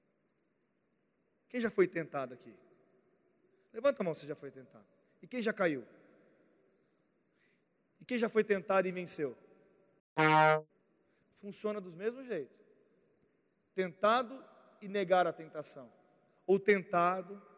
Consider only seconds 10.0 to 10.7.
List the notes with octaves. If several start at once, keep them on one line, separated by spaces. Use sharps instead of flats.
D#3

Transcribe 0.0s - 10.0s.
Quem já foi tentado aqui? Levanta a mão se já foi tentado. E quem já caiu? E quem já foi tentado e venceu?